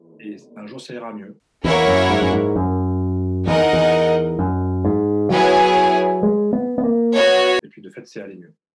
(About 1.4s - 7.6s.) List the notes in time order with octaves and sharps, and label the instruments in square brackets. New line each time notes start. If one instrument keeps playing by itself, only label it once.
[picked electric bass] E2 [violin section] A#3 E4 A#4 C#5 F#5
[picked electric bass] F#2
G#2
F#2
G#2
F#2
[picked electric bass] E2 [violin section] D#4 A#4 D#5 F#5
[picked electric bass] E2
F#2
G#2
[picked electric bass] F#3 [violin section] B3 E4 G#4 C#5 G#5
[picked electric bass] G#3
B3
B3
A#3
[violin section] B3 F#4 C#5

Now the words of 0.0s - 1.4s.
et un jour ça ira mieux.